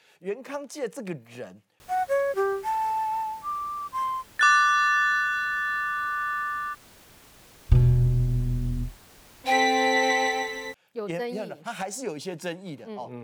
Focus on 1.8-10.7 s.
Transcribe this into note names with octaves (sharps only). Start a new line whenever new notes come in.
F#5
C#5
G4
A5
D6
C6
D6 F#6 A6
D#1 B2
C4 A4 G5 B6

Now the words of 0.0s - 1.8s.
袁康介这个人。